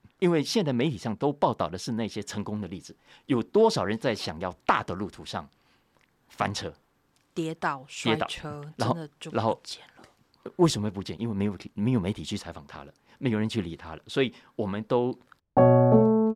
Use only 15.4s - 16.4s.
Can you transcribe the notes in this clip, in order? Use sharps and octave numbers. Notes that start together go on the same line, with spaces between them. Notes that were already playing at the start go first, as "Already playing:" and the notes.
B2 C#5
A3